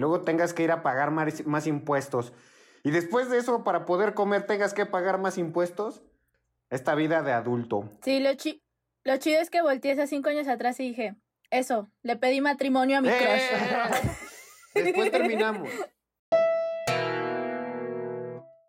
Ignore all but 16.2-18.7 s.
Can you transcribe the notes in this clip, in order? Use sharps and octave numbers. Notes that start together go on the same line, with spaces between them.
E5
B2 E3 A#3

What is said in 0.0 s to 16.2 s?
Luego tengas que ir a pagar más, más impuestos. Y después de eso, para poder comer, tengas que pagar más impuestos. Esta vida de adulto. Sí, lo, chi lo chido es que volteé hace cinco años atrás y dije, eso, le pedí matrimonio a mi ¡Eh! crush. Después terminamos.